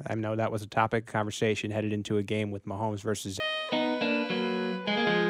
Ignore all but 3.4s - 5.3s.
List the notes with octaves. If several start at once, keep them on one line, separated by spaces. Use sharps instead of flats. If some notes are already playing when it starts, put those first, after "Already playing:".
Already playing: D#5
B3 D#4 B4
A#3 D4
F#3 A#3
G#3 G#4
A#3
F3 G#3